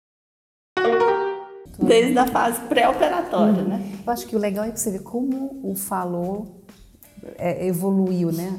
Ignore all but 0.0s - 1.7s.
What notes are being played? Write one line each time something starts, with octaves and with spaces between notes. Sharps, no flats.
F#4
A#3
F#4
A#4
G4